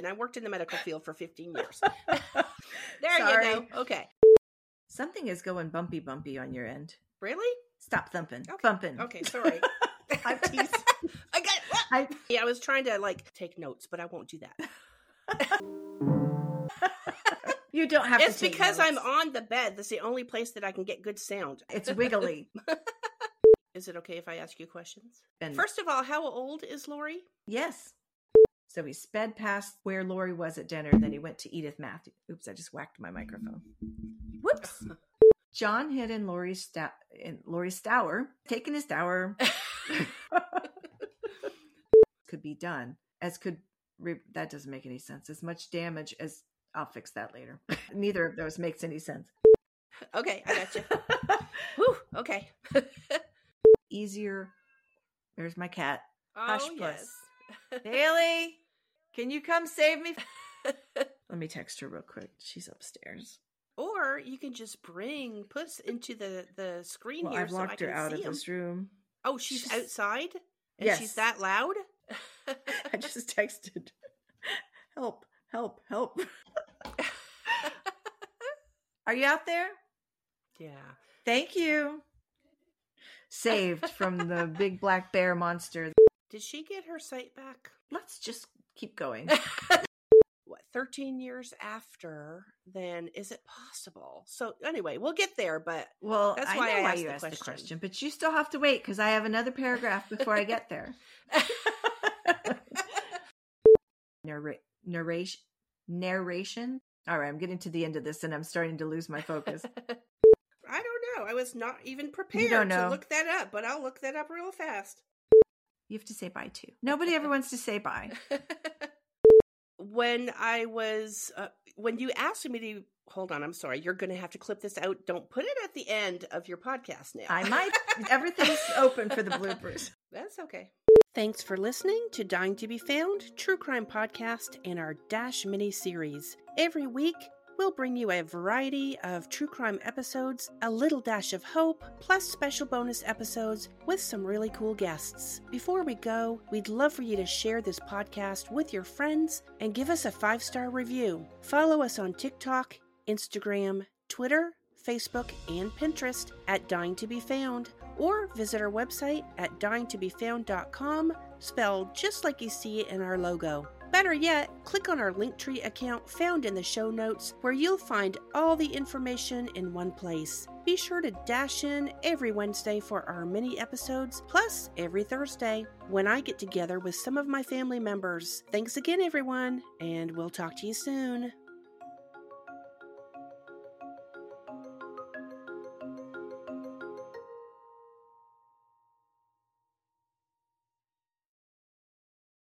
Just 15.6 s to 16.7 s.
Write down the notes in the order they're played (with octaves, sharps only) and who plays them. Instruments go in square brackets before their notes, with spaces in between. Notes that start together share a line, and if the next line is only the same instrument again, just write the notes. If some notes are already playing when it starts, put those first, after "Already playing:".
Already playing: [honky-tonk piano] G3 D#4
[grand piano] C#3
[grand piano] D3 [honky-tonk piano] E3 A3 C4